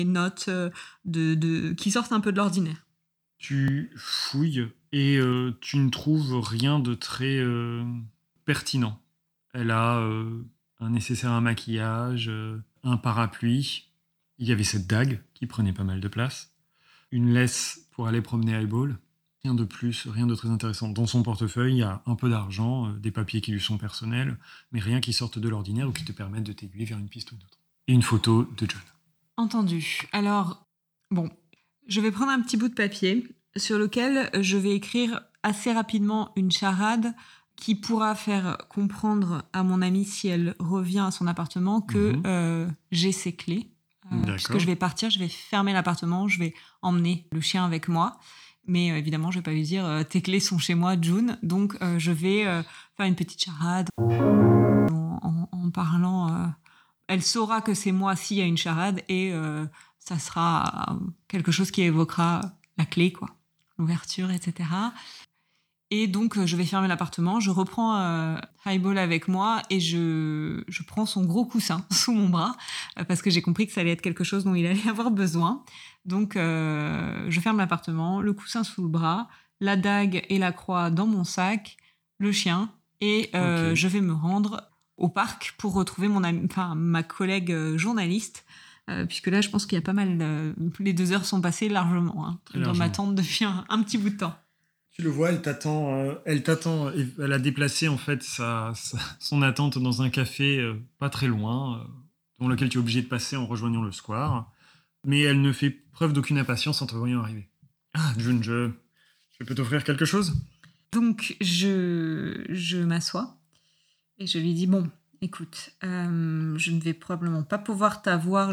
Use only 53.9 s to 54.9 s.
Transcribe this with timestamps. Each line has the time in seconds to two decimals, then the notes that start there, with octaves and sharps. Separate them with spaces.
53.98 A#2
54.19 G#3 C#4
54.40 A#2
54.61 G#3 C#4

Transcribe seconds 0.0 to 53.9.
notes de, qui sortent un peu de l'ordinaire. Tu fouilles et tu ne trouves rien de très pertinent. Elle a un nécessaire à maquillage, un parapluie. Il y avait cette dague qui prenait pas mal de place. Une laisse pour aller promener à Highball. Rien de plus, rien de très intéressant. Dans son portefeuille, il y a un peu d'argent, euh, des papiers qui lui sont personnels, mais rien qui sorte de l'ordinaire ou qui te permette de t'aiguiller vers une piste ou une autre. Et une photo de John. Entendu. Alors, bon, je vais prendre un petit bout de papier sur lequel je vais écrire assez rapidement une charade qui pourra faire comprendre à mon amie si elle revient à son appartement que Mhm. euh, j'ai ses clés. Euh, D'accord. puisque je vais partir, je vais fermer l'appartement, je vais emmener le chien avec moi. Mais euh, évidemment, je vais pas lui dire euh, tes clés sont chez moi, June. Donc, euh, je vais faire une petite charade